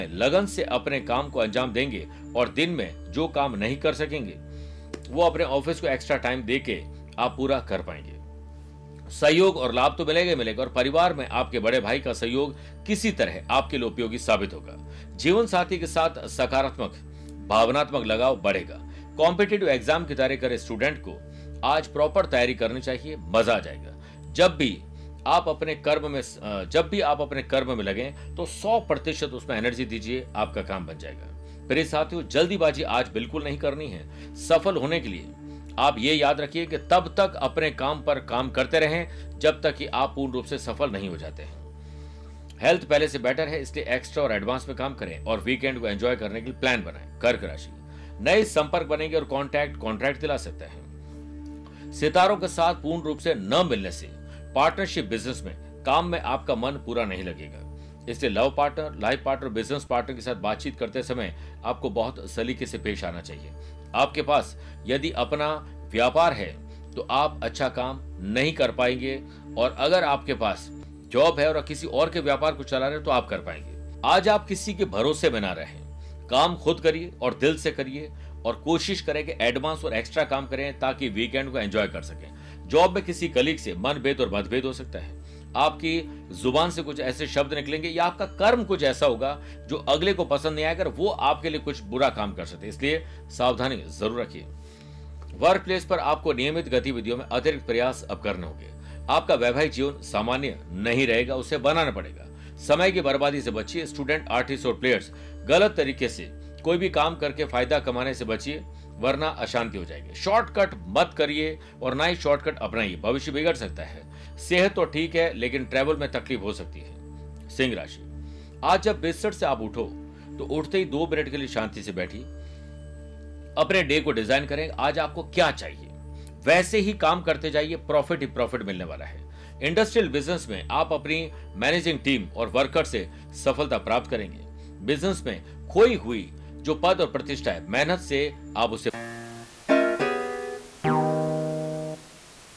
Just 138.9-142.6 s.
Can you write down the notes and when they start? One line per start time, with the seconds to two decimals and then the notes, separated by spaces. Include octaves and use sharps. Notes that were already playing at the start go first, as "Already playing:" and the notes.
138.93 A#2
139.69 A3 C#4 F4 A#4 D#5 E5
139.99 B3 G4 G#4 C#5
140.84 D#3 B3 G4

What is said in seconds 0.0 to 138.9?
में लगन से अपने काम को अंजाम देंगे और दिन में जो काम नहीं कर सकेंगे, वो अपने ऑफ़िस को एक्स्ट्रा टाइम देके आप पूरा कर पाएँगे। सहयोग और लाभ तो मिलेगा मिलेगा। और परिवार में आपके बड़े भाई का सहयोग किसी तरह आपके लिए उपयोगी साबित होगा। जीवन साथी के साथ सकारात्मक, भावनात्मक लगाव बढ़ेगा। कॉम्पिटेटिव एग्ज़ाम की तैयारी करे स्टूडेंट को आज प्रॉपर तैयारी करनी चाहिए, मज़ा आ जाएगा। जब भी आप अपने कर्म में, जब भी आप अपने कर्म में लगे तो 100 प्रतिशत उसमें एनर्जी दीजिए, आपका काम बन जाएगा। मेरे साथियों, जल्दीबाजी आज बिल्कुल नहीं करनी है। सफल होने के लिए आप ये याद रखिए कि तब तक अपने काम पर काम करते रहें, जब तक कि आप पूर्ण रूप से सफल नहीं हो जाते। हेल्थ पहले से बेटर है, इसलिए एक्स्ट्रा और एडवांस में काम करें और वीकेंड को एंजॉय करने के लिए प्लान बनाएँ, कर्क राशि। नए संपर्क बनेंगे और कॉन्टैक्ट कॉन्ट्रैक्ट दिला सकते हैं। सितारों के साथ पूर्ण रूप से न मिलने से पार्टनरशिप बिज़नेस में, काम में आपका मन पूरा नहीं लगेगा। इसलिए love partner, life partner, business partner के साथ बातचीत करते समय आपको बहुत सलीके से पेश आना चाहिए। आपके पास यदि अपना व्यापार है तो आप अच्छा काम नहीं कर पाएँगे और अगर आपके पास जॉब है और किसी और के व्यापार को चला रहे तो आप कर पाएँगे। आज आप किसी के भरोसे में ना रहें। काम खुद करिए और दिल से करिए और कोशिश करें कि एडवांस और एक्स्ट्रा काम करें ताकि वीकेंड को एंजॉय कर सकें। जॉब में किसी कलीग से मनभेद और मतभेद हो सकता है। आपकी ज़ुबान से कुछ ऐसे शब्द निकलेंगे या आपका कर्म कुछ ऐसा होगा जो अगले को पसंद नहीं आएगा वो आपके लिए कुछ बुरा काम कर सकते इसलिए सावधानी ज़रूर रखिए। वर्क प्लेस पर आपको नियमित गतिविधियों में अतिरिक्त प्रयास अब करने होंगे। आपका वैवाहिक जीवन सामान्य नहीं रहेगा, उसे बनाना पड़ेगा। समय की बर्बादी से बचिए। स्टूडेंट आर्टिस्ट और प्लेयर्स गलत तरीके से कोई भी काम करके फ़ायदा कमाने से बचिए। वरना अशांति हो जाएगी। शॉर्टकट मत करिए और ना ही शॉर्टकट अपनाइए। भविष्य बिगड़ सकता है। सेहत तो ठीक है, लेकिन ट्रेवल में तकलीफ़ हो सकती है। सिंह राशि। आज जब बिस्तर से आप उठो तो उठते ही दो मिनट के लिए शांति से बैठी अपने डे को डिज़ाइन करें। आज आपको क्या चाहिए? वैसे ही काम करते जाइए। प्रॉफिट ही प्रॉफिट मिलने वाला है। इंडस्ट्रियल बिज़नेस में आप अपनी मैनेजिंग टीम और वर्कर से सफलता प्राप्त करेंगे। बिज़नेस में खोई हुई जो पद और प्रतिष्ठा है, मेहनत से आप उसे